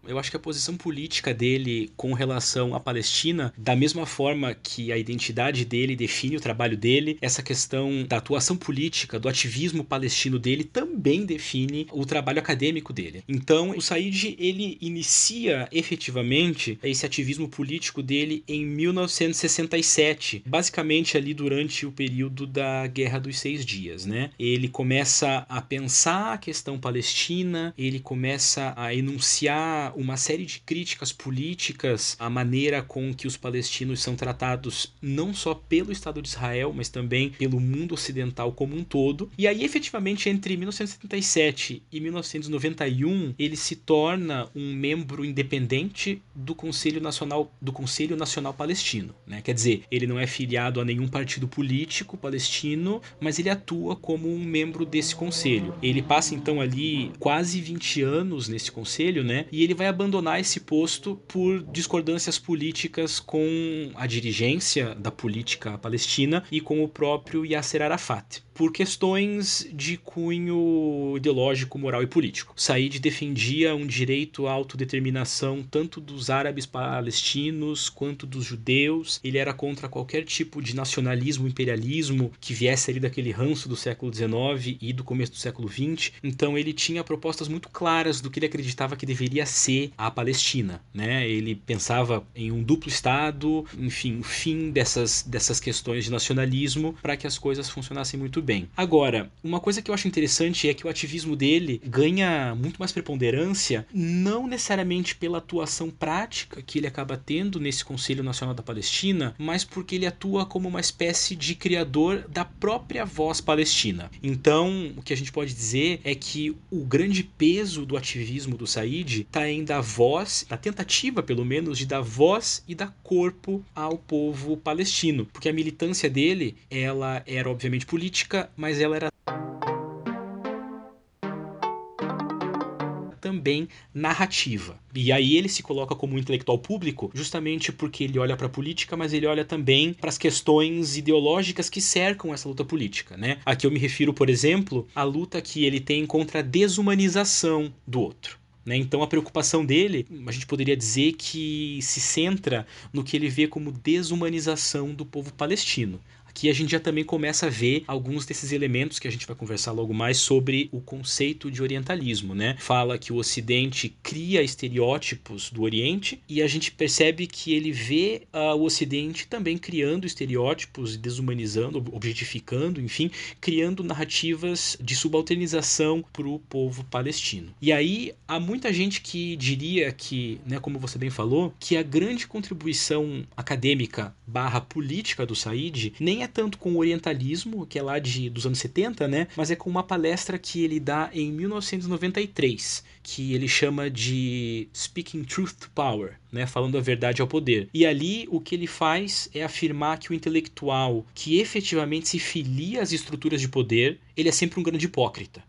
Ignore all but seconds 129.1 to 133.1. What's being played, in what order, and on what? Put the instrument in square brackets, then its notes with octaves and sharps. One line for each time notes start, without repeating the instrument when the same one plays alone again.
[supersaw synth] C3 D#3 [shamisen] D#4 G4
[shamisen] A4
[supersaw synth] C3 D#3 [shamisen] G4 A#4
[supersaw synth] G3 A#3
A3 C4
D#3 G3
[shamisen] F#4 A4
[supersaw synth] D#3 G3 [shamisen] A#3
[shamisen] C4
D4
D#4
[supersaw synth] D3 F#3 [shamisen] D4 F#4
[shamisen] D4
C4 D#4
[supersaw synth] D3 F#3 [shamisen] A#3 D4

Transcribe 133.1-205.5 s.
também narrativa. E aí ele se coloca como um intelectual público justamente porque ele olha para a política, mas ele olha também para as questões ideológicas que cercam essa luta política, né? Aqui eu me refiro, por exemplo, à luta que ele tem contra a desumanização do outro. Né? Então a preocupação dele, a gente poderia dizer que se centra no que ele vê como desumanização do povo palestino que a gente já também começa a ver alguns desses elementos que a gente vai conversar logo mais sobre o conceito de orientalismo, né? Fala que o Ocidente cria estereótipos do Oriente e a gente percebe que ele vê uh, o Ocidente também criando estereótipos, desumanizando, objetificando, enfim, criando narrativas de subalternização para o povo palestino. E aí há muita gente que diria que, né, como você bem falou, que a grande contribuição acadêmica barra política do Said nem é tanto com o orientalismo, que é lá de, dos anos 70, né? Mas é com uma palestra que ele dá em 1993, que ele chama de Speaking Truth to Power, né? Falando a verdade ao poder. E ali o que ele faz é afirmar que o intelectual que efetivamente se filia às estruturas de poder, ele é sempre um grande hipócrita.